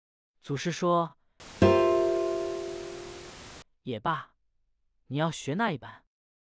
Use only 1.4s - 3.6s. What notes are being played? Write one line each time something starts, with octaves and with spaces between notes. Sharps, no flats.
F4 G4 A#4 C5 E5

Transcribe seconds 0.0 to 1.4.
祖师说